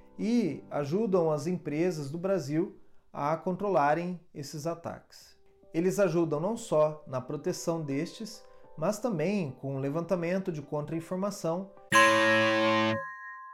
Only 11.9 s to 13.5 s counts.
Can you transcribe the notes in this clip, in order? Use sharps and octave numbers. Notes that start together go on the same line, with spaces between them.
A2 C#5 C6 G#6 A#6